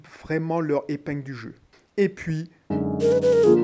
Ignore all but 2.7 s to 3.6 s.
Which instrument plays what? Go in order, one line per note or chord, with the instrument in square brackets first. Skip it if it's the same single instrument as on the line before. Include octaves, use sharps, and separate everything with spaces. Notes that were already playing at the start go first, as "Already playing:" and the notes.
Already playing: [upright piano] F#2 D3 G#3 D#4
[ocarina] A#4
B4
B4
A#4
[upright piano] D3 F3 A#3 F4 [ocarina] G#4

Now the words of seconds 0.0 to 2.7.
vraiment leur épingle du jeu. Et puis,